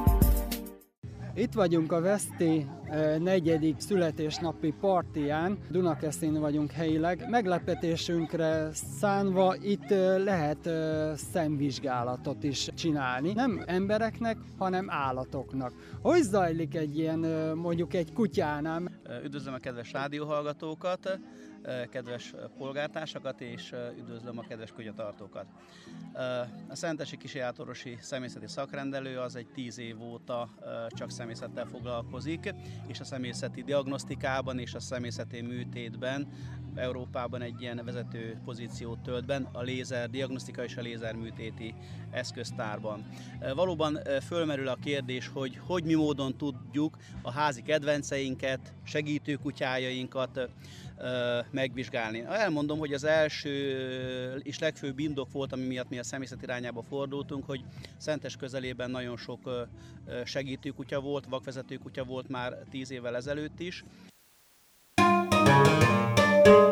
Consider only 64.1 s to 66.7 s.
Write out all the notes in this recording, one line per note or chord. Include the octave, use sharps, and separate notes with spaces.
F4
D#4
C#3
D#3
A#2
D4
G#3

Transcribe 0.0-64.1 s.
Itt vagyunk a Veszti negyedik születésnapi partiján, Dunakeszin vagyunk helyileg. Meglepetésünkre szánva itt lehet szemvizsgálatot is csinálni. Nem embereknek, hanem állatoknak. Hogy zajlik egy ilyen, mondjuk egy kutyánál? Üdvözlöm a kedves rádióhallgatókat! kedves polgártársakat, és üdvözlöm a kedves kutyatartókat. A Szentesi Kisijátorosi személyzeti szakrendelő az egy tíz év óta csak szemészettel foglalkozik, és a személyzeti diagnosztikában és a személyzeti műtétben Európában egy ilyen vezető pozíciót tölt ben a lézer diagnosztika és a lézer műtéti eszköztárban. Valóban fölmerül a kérdés, hogy hogy mi módon tudjuk a házi kedvenceinket, segítőkutyájainkat megvizsgálni. Elmondom, hogy az első és legfőbb indok volt, ami miatt mi a személyzet irányába fordultunk, hogy Szentes közelében nagyon sok segítőkutya volt, vakvezető kutya volt már tíz évvel ezelőtt is,